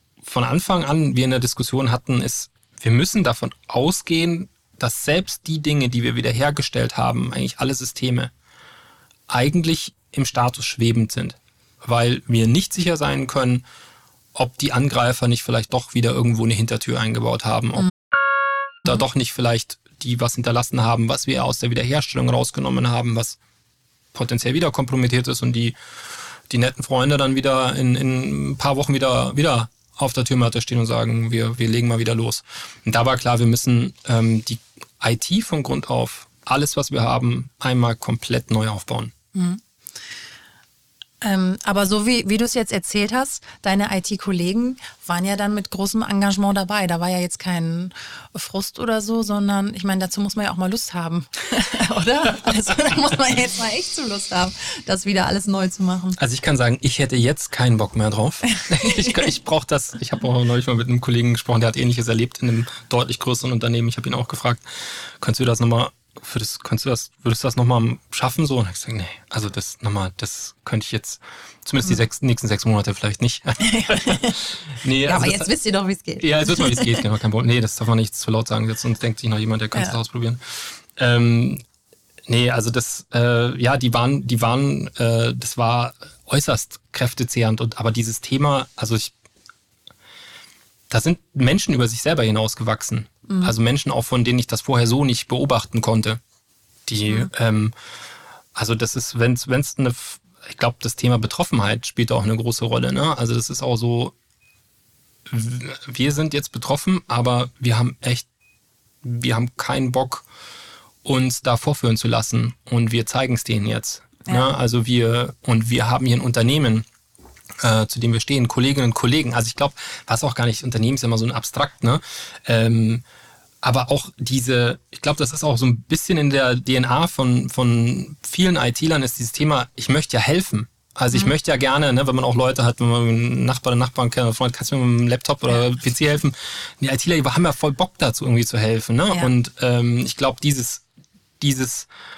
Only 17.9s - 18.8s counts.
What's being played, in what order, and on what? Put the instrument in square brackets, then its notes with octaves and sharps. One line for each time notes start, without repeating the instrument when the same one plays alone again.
[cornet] C#5 [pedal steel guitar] F6